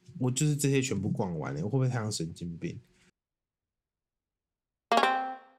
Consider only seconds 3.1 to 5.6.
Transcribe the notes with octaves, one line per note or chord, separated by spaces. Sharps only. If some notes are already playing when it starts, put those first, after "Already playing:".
A#3
C#4
C4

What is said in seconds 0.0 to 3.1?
我就是这些全部逛完了，我会不会太像神经病？